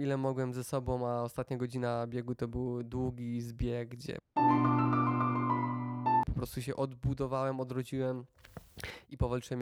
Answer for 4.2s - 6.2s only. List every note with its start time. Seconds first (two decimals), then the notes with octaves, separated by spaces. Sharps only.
4.36 B2 B3 D4 A5
4.50 C6
4.65 D6
4.78 E6
4.93 D6
5.07 C6
5.21 D6
5.35 C6
5.50 B5
6.06 A5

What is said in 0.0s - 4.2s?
ile mogłem ze sobą, a ostatnia godzina biegu to był długi zbieg, gdzie